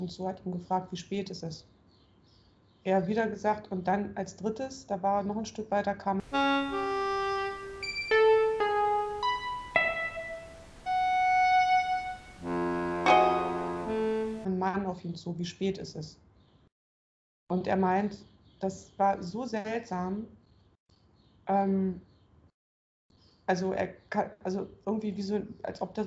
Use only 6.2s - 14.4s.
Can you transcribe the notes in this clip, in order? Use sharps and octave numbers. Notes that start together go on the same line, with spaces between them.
C#4
G4
D7
A4
G#4
B5
E5
F#5
F2
F#4 G#4 D#5
A3